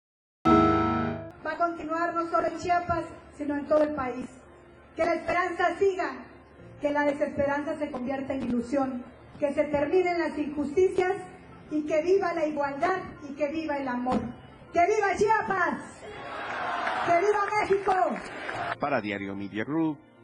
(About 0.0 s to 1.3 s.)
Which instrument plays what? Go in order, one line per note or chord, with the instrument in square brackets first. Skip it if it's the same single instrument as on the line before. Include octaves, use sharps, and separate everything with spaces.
[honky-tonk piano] D#2 G#2 [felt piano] E4 [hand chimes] F#5 E6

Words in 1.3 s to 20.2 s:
va a continuar no solo en Chiapas, sino en todo el país. Que la esperanza siga, que la desesperanza se convierta en ilusión, que se terminen las injusticias y que viva la igualdad y que viva el amor. ¡Que viva Chiapas! ¡Que viva México! Para Diario Media Group,